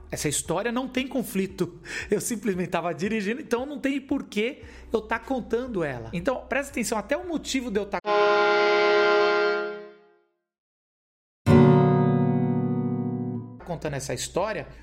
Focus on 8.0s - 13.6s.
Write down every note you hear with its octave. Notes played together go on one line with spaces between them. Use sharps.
F3 G#3
A#2 D3 F#3 A#3 B3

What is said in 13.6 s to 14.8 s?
tá contando essa história,